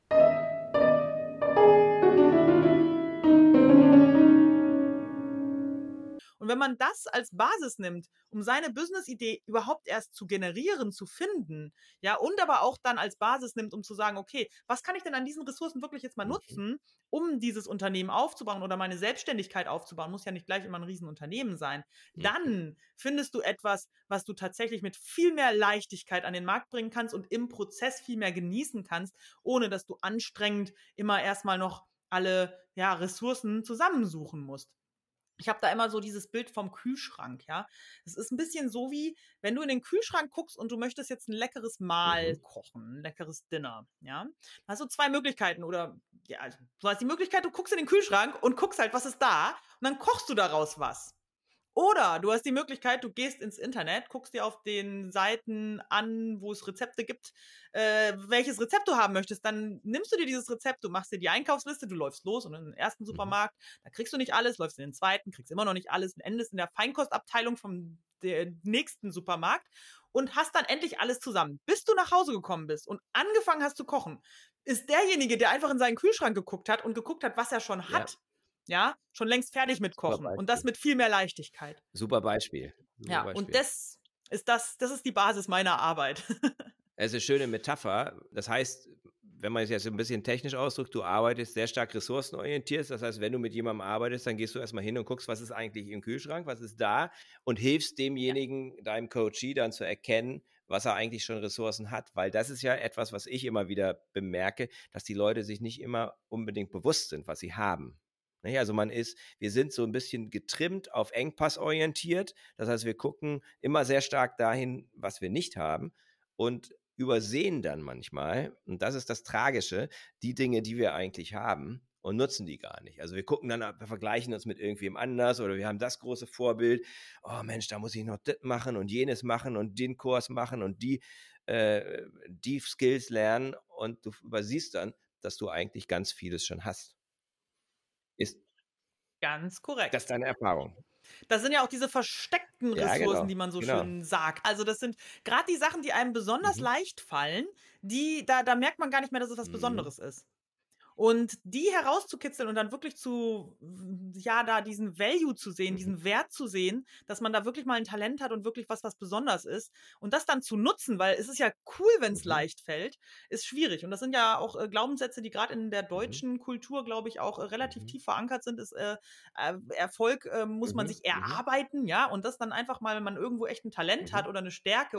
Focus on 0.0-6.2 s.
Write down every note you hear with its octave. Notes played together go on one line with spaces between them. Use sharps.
D#5
E5
D5
D#5
D5
G#4
F#4
D4
E4
F4
E4
D#4
C4
C#4
D4
C#4
D#4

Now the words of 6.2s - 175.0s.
Und wenn man das als Basis nimmt, um seine Business-Idee überhaupt erst zu generieren, zu finden, ja, und aber auch dann als Basis nimmt, um zu sagen, okay, was kann ich denn an diesen Ressourcen wirklich jetzt mal nutzen, um dieses Unternehmen aufzubauen oder meine Selbstständigkeit aufzubauen, muss ja nicht gleich immer ein Riesenunternehmen sein, dann findest du etwas, was du tatsächlich mit viel mehr Leichtigkeit an den Markt bringen kannst und im Prozess viel mehr genießen kannst, ohne dass du anstrengend immer erstmal noch alle ja, Ressourcen zusammensuchen musst. Ich habe da immer so dieses Bild vom Kühlschrank, ja. Es ist ein bisschen so wie, wenn du in den Kühlschrank guckst und du möchtest jetzt ein leckeres Mahl mhm. kochen, ein leckeres Dinner, ja. Da hast du zwei Möglichkeiten oder ja, also, du hast die Möglichkeit, du guckst in den Kühlschrank und guckst halt, was ist da und dann kochst du daraus was. Oder du hast die Möglichkeit, du gehst ins Internet, guckst dir auf den Seiten an, wo es Rezepte gibt, äh, welches Rezept du haben möchtest. Dann nimmst du dir dieses Rezept, du machst dir die Einkaufsliste, du läufst los und in den ersten mhm. Supermarkt, da kriegst du nicht alles, läufst in den zweiten, kriegst immer noch nicht alles und endest in der Feinkostabteilung vom der nächsten Supermarkt und hast dann endlich alles zusammen. Bis du nach Hause gekommen bist und angefangen hast zu kochen, ist derjenige, der einfach in seinen Kühlschrank geguckt hat und geguckt hat, was er schon hat, ja ja, schon längst fertig mit Kochen und das mit viel mehr Leichtigkeit. Super Beispiel. Super ja, Beispiel. und das ist das, das ist die Basis meiner Arbeit. Es ist eine schöne Metapher. Das heißt, wenn man es jetzt ein bisschen technisch ausdrückt, du arbeitest sehr stark ressourcenorientiert. Das heißt, wenn du mit jemandem arbeitest, dann gehst du erstmal hin und guckst, was ist eigentlich im Kühlschrank, was ist da und hilfst demjenigen, ja. deinem Coachee dann zu erkennen, was er eigentlich schon Ressourcen hat. Weil das ist ja etwas, was ich immer wieder bemerke, dass die Leute sich nicht immer unbedingt bewusst sind, was sie haben. Naja, also man ist, wir sind so ein bisschen getrimmt auf Engpass orientiert. Das heißt, wir gucken immer sehr stark dahin, was wir nicht haben und übersehen dann manchmal, und das ist das Tragische, die Dinge, die wir eigentlich haben und nutzen die gar nicht. Also wir gucken dann, wir vergleichen uns mit irgendwem anders oder wir haben das große Vorbild. Oh Mensch, da muss ich noch das machen und jenes machen und den Kurs machen und die, äh, die Skills lernen und du übersiehst dann, dass du eigentlich ganz vieles schon hast. Ist ganz korrekt. Das ist deine Erfahrung. Das sind ja auch diese versteckten Ressourcen, ja, genau, die man so genau. schön sagt. Also das sind gerade die Sachen, die einem besonders mhm. leicht fallen, die da da merkt man gar nicht mehr, dass es was mhm. Besonderes ist. Und die herauszukitzeln und dann wirklich zu, ja, da diesen Value zu sehen, diesen mhm. Wert zu sehen, dass man da wirklich mal ein Talent hat und wirklich was, was besonders ist. Und das dann zu nutzen, weil es ist ja cool, wenn es mhm. leicht fällt, ist schwierig. Und das sind ja auch äh, Glaubenssätze, die gerade in der mhm. deutschen. Kultur, glaube ich, auch äh, relativ tief verankert sind. Ist, äh, äh Erfolg äh, muss man sich erarbeiten, ja. Und das dann einfach mal, wenn man irgendwo echt ein Talent hat oder eine Stärke